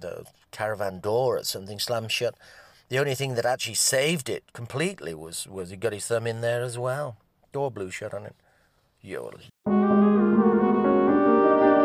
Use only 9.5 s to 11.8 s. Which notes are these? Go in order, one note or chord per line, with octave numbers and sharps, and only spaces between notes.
G#3 F#4
G4
G#3
G#4
A#3
F4
A3
A#3 G4
F#4
A#3 F4
B3 F#4
F#4
C#4
D4 G4
A#3
D#4
D4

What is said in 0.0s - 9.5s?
A caravan door or something slammed shut. The only thing that actually saved it completely was was he got his thumb in there as well. Door blew shut on it. You're